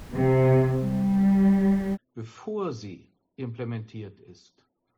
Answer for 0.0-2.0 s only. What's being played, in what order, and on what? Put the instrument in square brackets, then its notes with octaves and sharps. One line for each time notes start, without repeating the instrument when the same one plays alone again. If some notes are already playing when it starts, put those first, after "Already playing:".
[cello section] C3
G3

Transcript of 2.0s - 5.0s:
bevor sie implementiert ist.